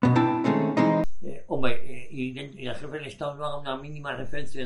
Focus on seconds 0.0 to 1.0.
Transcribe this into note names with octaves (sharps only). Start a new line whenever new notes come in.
B2 B3
C4 D4 E4 G5 A5
D#3 G#3 A3 C4 C#4
E3 G#3 C4 D#4